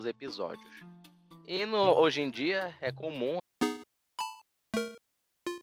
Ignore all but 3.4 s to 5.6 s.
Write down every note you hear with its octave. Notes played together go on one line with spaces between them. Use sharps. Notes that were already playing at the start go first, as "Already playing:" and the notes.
B3 D#4 G#4
A5 B5
A3 A#4
F4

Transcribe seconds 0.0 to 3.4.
episódios. E no, hoje em dia é comum